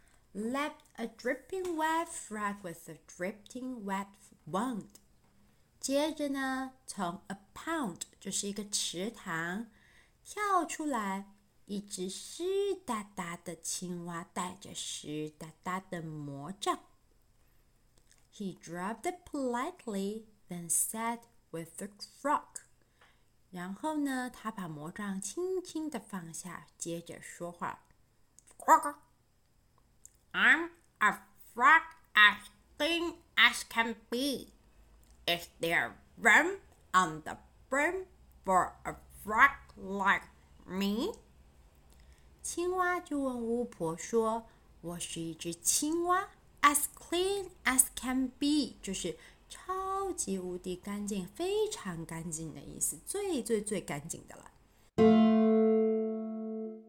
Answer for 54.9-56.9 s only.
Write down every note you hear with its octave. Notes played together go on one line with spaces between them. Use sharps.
A3 F4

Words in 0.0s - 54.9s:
leapt a dripping wet frog with a dripping wet wand。接着呢，从 a pound 就是一个池塘 跳出来一只湿哒哒的青蛙，带着湿哒哒的魔杖。He dropped it politely, then said with the frog。然后呢，他把魔杖轻轻地放下，接着说话。呱呱。I'm a frog as thin as can be. Is there room on the brim for a frog like me? 青蛙就问巫婆说：“我是一只青蛙，as clean as can be，就是 超级无敌干净，非常干净的意思，最最最干净的了。”